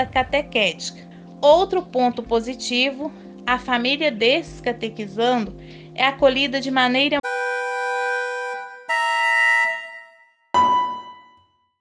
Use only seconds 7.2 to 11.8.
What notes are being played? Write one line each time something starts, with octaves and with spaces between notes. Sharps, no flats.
B4 G5
E5 A#5
B5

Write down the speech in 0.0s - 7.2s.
catequética. Outro ponto positivo, a família desses catequizando é acolhida de maneira